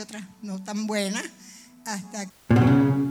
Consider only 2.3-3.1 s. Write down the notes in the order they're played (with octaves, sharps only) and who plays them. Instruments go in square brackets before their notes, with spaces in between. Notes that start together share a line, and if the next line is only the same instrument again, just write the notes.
[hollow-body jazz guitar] A#2
B2
F#3
C#3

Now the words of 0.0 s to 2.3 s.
otras no tan buenas, hasta